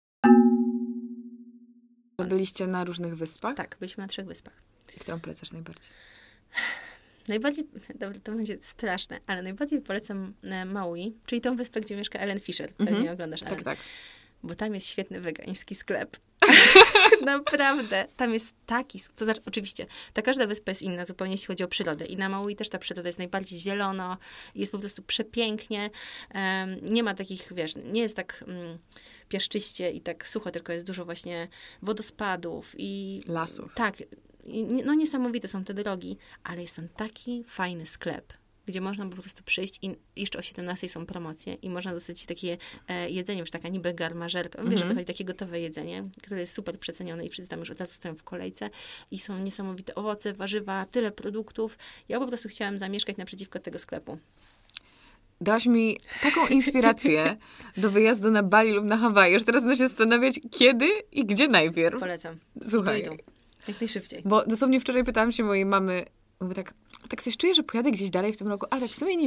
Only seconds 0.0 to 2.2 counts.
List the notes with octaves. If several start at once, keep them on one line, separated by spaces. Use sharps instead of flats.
A#3 B3 F#4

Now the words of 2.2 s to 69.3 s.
Ale byliście na różnych wyspach? Tak, byliśmy na trzech wyspach. I Którą polecasz najbardziej? Najbardziej, dobra, to będzie straszne, ale najbardziej polecam e, Maui, czyli tą wyspę, gdzie mieszka Ellen Fisher. Pewnie Mhm. oglądasz Ellen. Tak, tak. Bo tam jest świetny wegański sklep. Naprawdę. Tam jest taki... To znaczy, oczywiście, ta każda wyspa jest inna zupełnie, jeśli chodzi o przyrodę. I na Maui też ta przyroda jest najbardziej zielono. Jest po prostu przepięknie. Em, nie ma takich, wiesz, nie jest tak mm, piaszczyście i tak sucho, tylko jest dużo właśnie wodospadów i... Lasów. Tak. I, no niesamowite są te drogi, ale jest tam taki fajny sklep, gdzie można po prostu przyjść i jeszcze o 17 są promocje i można dostać takie e, jedzenie, już taka niby garmażerka, wiesz, Mhm. co chodzi, takie gotowe jedzenie, które jest super przecenione i wszyscy tam już od razu stoją w kolejce i są niesamowite owoce, warzywa, tyle produktów. Ja po prostu chciałam zamieszkać naprzeciwko tego sklepu. Dałaś mi taką inspirację do wyjazdu na Bali lub na Hawaje. Już teraz będę się zastanawiać, kiedy i gdzie najpierw. Polecam. Słuchaj, Idą, idą. Jak najszybciej. bo dosłownie wczoraj pytałam się mojej mamy, mówię tak, tak coś czuję, że pojadę gdzieś dalej w tym roku, ale tak w sumie nie